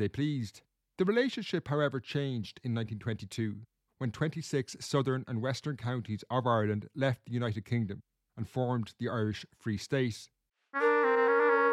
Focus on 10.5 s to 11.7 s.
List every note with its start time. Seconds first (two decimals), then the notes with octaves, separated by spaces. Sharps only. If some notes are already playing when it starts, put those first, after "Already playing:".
10.75 C#4
10.81 D4 A#4
11.04 C4
11.16 C4
11.27 C#4
11.40 D4
11.50 C#4